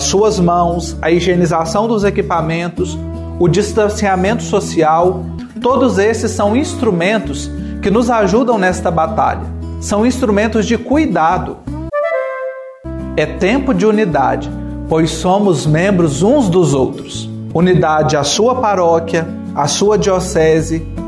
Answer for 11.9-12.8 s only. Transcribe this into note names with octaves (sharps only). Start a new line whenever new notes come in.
D5
E5
C5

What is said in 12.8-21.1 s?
É tempo de unidade, pois somos membros uns dos outros. Unidade à sua paróquia, à sua diocese,